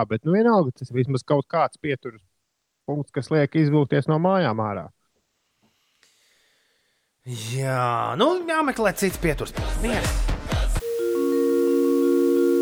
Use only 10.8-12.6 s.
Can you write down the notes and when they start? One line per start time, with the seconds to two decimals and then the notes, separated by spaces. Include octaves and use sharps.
10.81 A#4
10.99 F4
11.15 C#4
11.32 A#4
11.50 F4
11.67 C#4
11.85 C#4
12.02 F4
12.19 A#4
12.36 F4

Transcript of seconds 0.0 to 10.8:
bet nu, vienalga tas vismaz kaut kāds pieturas punkts, kas liek izvilkties no mājām ārā. Jā, nu jāmeklē cits pieturs. Mieres.